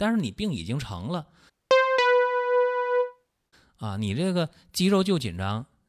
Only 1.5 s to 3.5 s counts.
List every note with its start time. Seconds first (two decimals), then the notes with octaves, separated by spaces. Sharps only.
1.71 C5
1.98 B4